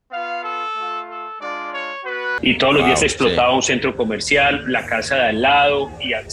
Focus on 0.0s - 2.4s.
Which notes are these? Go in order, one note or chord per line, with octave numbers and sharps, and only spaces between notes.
B3 F4 F5
A4
A3 F4
A4
G#3 D4 F4 D5
C#5
B3 F#4 B4